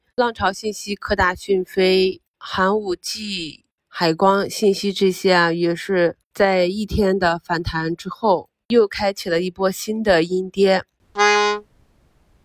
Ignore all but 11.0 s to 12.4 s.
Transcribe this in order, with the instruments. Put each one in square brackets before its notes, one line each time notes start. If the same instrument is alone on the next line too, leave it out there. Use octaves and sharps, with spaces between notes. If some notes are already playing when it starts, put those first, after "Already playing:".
[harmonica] G#3 G#4